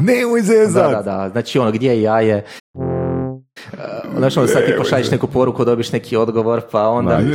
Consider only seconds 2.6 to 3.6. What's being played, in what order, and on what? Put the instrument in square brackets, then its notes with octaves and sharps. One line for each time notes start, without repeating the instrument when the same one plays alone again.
[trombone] F2 [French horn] C3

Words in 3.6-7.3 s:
uh, znaš ono sad ti pošalješ neku poruku, dobiš neki odgovor, pa onda...